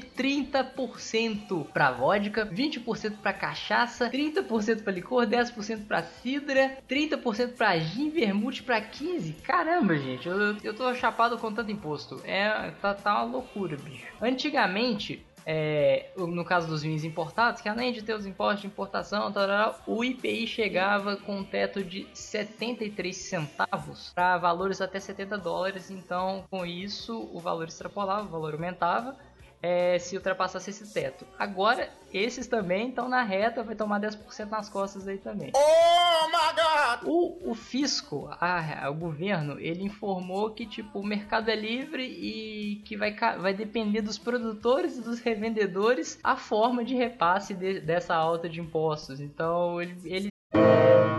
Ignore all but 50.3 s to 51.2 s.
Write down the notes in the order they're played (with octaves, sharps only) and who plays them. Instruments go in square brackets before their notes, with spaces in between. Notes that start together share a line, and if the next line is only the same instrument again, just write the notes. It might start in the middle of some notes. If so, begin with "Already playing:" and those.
[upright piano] A2 [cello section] C3 E3 D#5 [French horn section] D#3 A3 C5